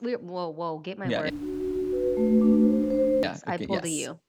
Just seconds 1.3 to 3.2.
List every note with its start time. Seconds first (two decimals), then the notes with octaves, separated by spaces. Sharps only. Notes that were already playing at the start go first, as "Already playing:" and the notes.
Already playing: D4
1.42 F#4
1.68 F#4
1.92 B4
2.17 A3
2.41 D4
2.65 C5
2.90 C5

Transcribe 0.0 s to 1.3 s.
We whoa, whoa. Get my yeah, words.